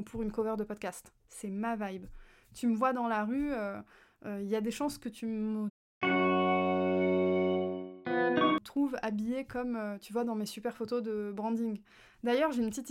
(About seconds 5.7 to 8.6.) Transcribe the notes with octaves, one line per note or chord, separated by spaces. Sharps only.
F#2 F#4 F#5
F3 B3
G2 D#4 C#6